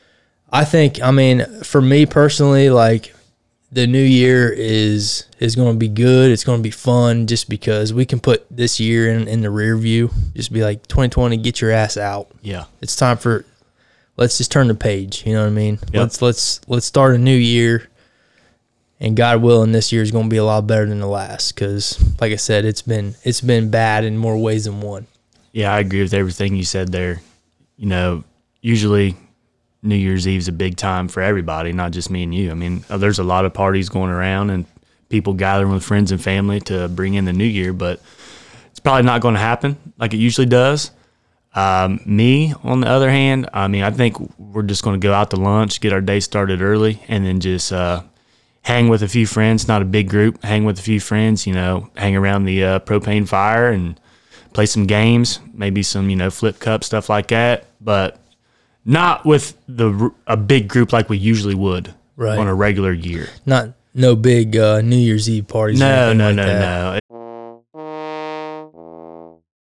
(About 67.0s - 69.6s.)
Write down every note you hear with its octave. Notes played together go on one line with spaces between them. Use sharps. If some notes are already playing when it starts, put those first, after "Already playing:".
A#2
D#3
E2